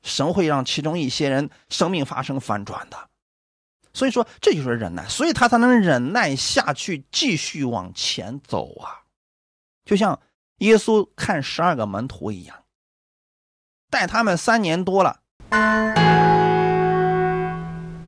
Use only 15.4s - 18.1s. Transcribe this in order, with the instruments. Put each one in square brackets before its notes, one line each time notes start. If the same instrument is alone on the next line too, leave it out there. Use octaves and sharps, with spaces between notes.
[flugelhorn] A3 [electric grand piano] C6 F#6 [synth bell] A6 A#6
[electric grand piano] A2 [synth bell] E3 [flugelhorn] F#4 [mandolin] G#4